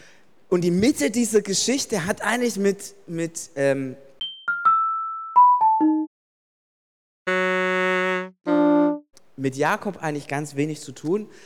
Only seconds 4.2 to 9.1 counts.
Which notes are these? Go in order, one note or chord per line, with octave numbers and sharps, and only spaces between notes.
G7
F6
E6
B5
A5
D#4
F#3
F3 D4